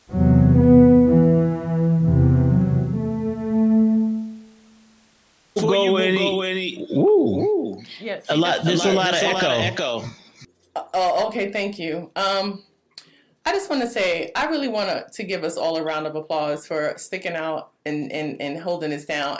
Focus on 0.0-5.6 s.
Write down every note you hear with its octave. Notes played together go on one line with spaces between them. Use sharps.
E2 C3 F#3
B3
E3
E2 C3 E3
F#3
A3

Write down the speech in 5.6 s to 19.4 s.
move, go any, any, woo, yes, a lot. There's a lot of echo. echo. Oh, okay. Thank you. Um, I just want to say I really want to to give us all a round of applause for sticking out and and, and holding us down.